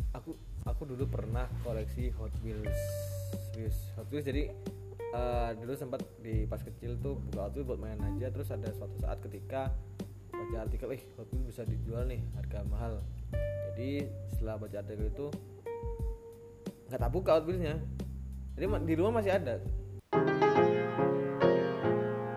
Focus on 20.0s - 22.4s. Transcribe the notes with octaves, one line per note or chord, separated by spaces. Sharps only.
C3 D#3 G3 G#4
G4
G#4
A#2 F3 G#3 G#4
C#3 F3 G#3
C3 F3 G#3 A#4 C#5
A#2 F3 G#3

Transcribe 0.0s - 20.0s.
aku aku dulu pernah koleksi Hot Wheels Wheels Hot Wheels. Jadi eh, dulu sempat di pas kecil tuh buka Hot Wheels buat main aja. Terus ada suatu saat ketika baca artikel eh Hot Wheels bisa dijual nih harga mahal. Jadi setelah baca artikel itu nggak tak buka Hot Wheelsnya. Jadi di rumah masih ada